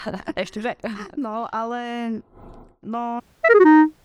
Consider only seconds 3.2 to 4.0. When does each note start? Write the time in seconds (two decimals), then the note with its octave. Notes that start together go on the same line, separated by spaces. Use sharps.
3.44 E5
3.49 A#4
3.54 G#4
3.59 F#4
3.64 D#4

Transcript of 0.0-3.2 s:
Ešte že? No, ale no,